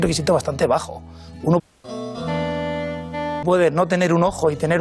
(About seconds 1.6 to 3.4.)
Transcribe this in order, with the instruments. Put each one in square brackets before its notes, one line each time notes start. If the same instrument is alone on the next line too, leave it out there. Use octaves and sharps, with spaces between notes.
[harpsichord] B2 A3
E2 E3 A#3
[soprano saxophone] D4
D4